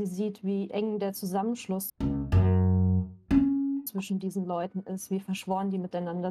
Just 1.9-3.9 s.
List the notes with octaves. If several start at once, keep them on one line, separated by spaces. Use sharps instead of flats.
C#2
F#2
C#4